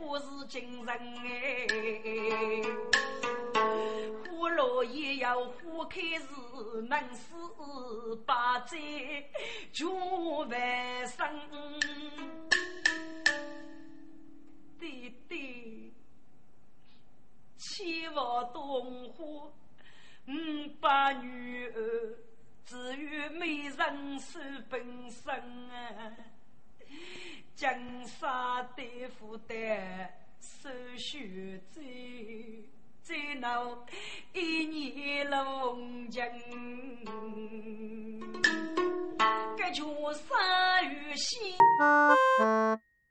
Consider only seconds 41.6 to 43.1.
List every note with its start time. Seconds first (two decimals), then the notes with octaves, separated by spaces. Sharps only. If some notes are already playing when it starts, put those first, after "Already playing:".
Already playing: A#5
41.79 D4
42.09 C5
42.39 A3